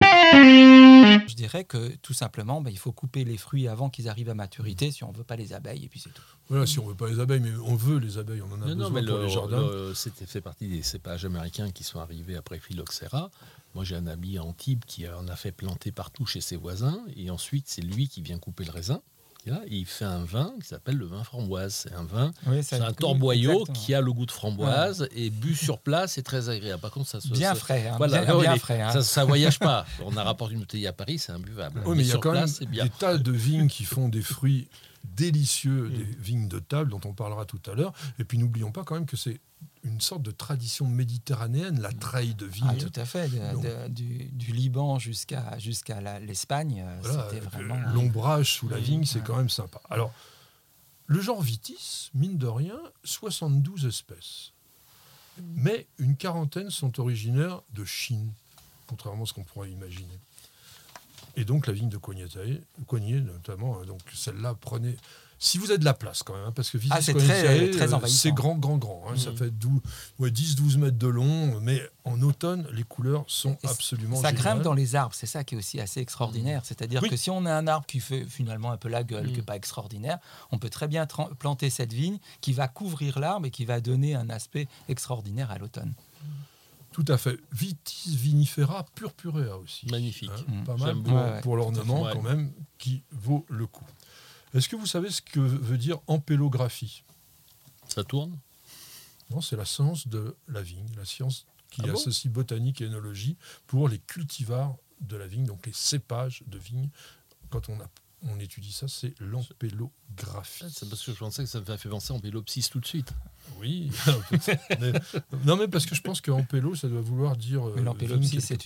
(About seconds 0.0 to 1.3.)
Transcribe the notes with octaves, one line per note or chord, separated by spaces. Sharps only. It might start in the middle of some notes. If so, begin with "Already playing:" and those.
G4
F4
E4
C#4
C4
G#3